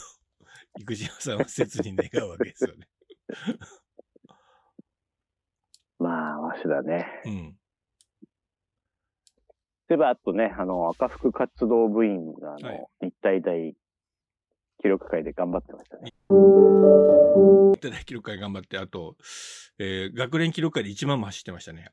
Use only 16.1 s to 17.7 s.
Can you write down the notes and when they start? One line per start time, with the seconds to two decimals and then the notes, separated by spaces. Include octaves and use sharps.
16.30 G3
16.56 A4
16.83 D5
17.09 D5
17.35 G3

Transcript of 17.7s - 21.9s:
日体大記録会頑張って、あと、えー、学連記録会で1万も走ってましたね。